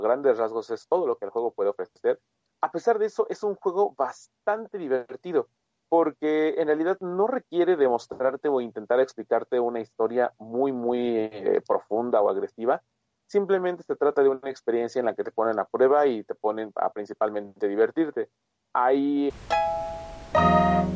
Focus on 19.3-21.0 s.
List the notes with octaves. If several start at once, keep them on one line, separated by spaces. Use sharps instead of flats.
E5 G#5
E2 F#3 D#5 F5 A#5 D#6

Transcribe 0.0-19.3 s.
grandes rasgos es todo lo que el juego puede ofrecer, a pesar de eso es un juego bastante divertido porque en realidad no requiere demostrarte o intentar explicarte una historia muy, muy eh, profunda o agresiva. Simplemente se trata de una experiencia en la que te ponen a prueba y te ponen a principalmente divertirte. Hay